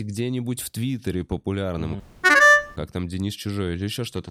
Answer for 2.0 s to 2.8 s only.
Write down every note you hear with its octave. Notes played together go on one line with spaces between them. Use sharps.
F#4
D4
C#5
D5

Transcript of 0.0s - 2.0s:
где-нибудь в Твиттере популярным, Мгм.